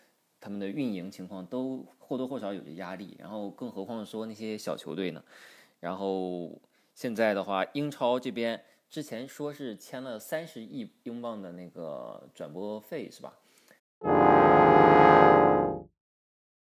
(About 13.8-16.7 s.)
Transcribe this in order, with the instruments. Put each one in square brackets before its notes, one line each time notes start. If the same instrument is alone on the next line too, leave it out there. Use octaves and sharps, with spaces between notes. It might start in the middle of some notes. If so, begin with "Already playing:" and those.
[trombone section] G#1 D#2 D3 F3 G3 G#4